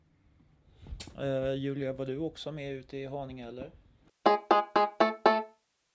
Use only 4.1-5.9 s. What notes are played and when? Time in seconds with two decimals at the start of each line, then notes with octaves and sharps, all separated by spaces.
4.26 G#3 G#4
4.51 G#3 G#4
4.76 G#3 G#4
5.00 A3 A4
5.26 A3 A4